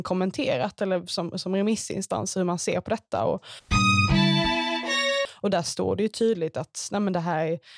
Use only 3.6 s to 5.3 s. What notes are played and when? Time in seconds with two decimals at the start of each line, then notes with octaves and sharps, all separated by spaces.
3.71 G2 A#2 D#6
4.09 D3 G3 E4 A5
4.44 B3
4.86 C#5 A#6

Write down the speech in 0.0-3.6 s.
kommenterat, eller som, som remissinstans, hur man ser på detta. Och,